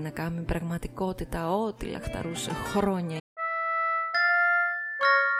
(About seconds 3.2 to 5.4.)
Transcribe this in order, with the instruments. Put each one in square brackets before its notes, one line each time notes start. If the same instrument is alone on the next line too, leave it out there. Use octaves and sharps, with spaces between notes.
[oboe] E5
[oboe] F5 [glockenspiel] A6
[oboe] C#5 [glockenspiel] C#6 F6 A#6